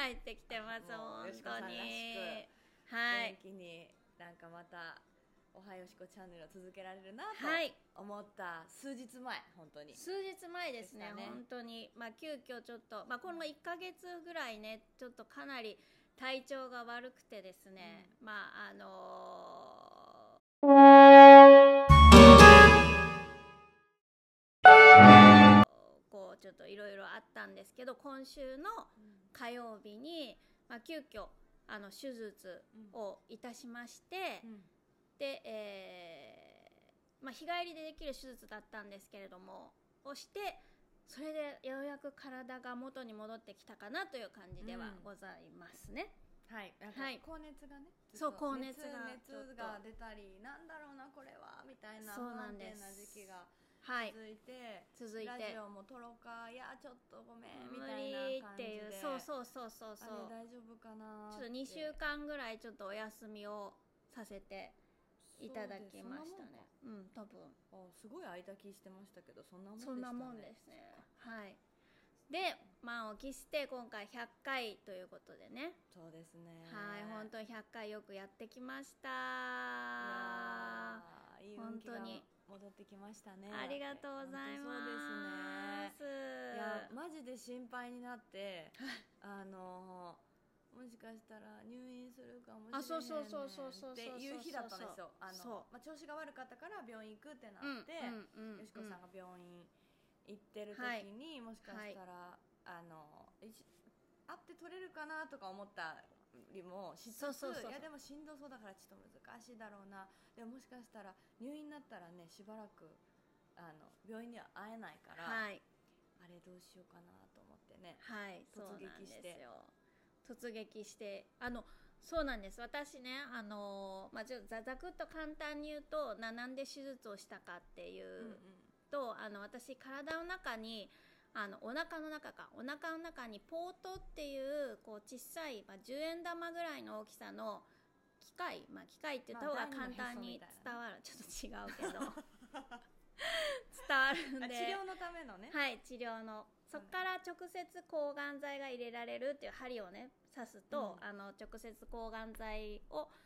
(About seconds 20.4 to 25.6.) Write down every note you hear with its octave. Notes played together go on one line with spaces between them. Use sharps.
C#4
D2 C#6
G3 A#3 B3 C#5
E3 G#4 A4 B4
A4 D5 F#5
G#2 B2 D4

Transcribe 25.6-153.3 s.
こうちょっといろいろあったんですけど今週の火曜日に、まあ、急遽あの手術をいたしまして、うん。で、えーまあ、日帰りでできる手術だったんですけれどもをしてそれでようやく体が元に戻ってきたかなという感じではうん。ございますね。はい、なんかはい。高熱がね、そうずっと高熱が熱熱が出たり、なんだろうなこれはみたいなそう不安定なんです。な時期がはい。続いて、続いて。ラジオも撮ろうか、いやちょっとごめんみ無たい理な感じっていうで、そうそうそうそうそう。あれ大丈夫かなちょっと2週間ぐらいちょっとお休みを させていただきましたね。うん多分。あすごい空いた気してましたけど、そんなもんでしたね。そんなもんですね。はい で満を期して今回100回ということでね。そうですね。はい本当に100回よくやってきました。いい本当に。戻ってきましたね。ありがとうございます。そうですね。いやマジで心配になってあのもしかしたら入院するかもしれないあそうそうそうそうそうそうっていう日だったんですよあそうの、まあ、調子が悪かったから病院行くってなうんって、うんうん。よしこさんが病院行ってる時に、もしかしたら、あの会って取れるかなとか思ったりもしつつそうそうそうそう。いやでもしんどそうだからちょっと難しいだろうな。でももしかしたら入院になったらねしばらくあの病院には会えないから、はい。あれどうしようかなと思ってねはい。突そうなん撃してですよ。突撃して。あのそうなんです。私ねあのまあちょっとざざくっと簡単に言うとななんで手術をしたかっていう、とあの私体の中に あのお腹の中かお腹の中にポートっていうこう小さい、まあ、10円玉ぐらいの大きさの 機械、まあ、機械って言った方がまあ簡単に伝わる、ちょっと違うけど。伝わるんあで治療のためのね、はい治療の。そこから直接抗がん剤が入れられるっていう針をね刺すと、うん。あの直接抗がん剤を